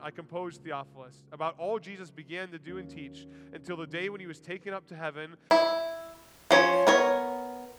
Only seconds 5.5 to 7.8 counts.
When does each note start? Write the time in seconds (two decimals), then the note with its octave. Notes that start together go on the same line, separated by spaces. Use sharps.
5.51 E4
6.51 F3 C#4 C#5
6.87 B3 A#4 C#5